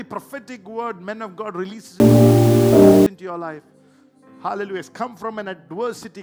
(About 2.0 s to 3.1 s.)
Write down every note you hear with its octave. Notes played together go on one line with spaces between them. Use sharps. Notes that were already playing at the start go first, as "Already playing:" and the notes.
Already playing: A#2 A3 D4 G4 D5
G3 D4 G4 A#4 D#5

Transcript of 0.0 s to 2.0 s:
prophetic word men of God releases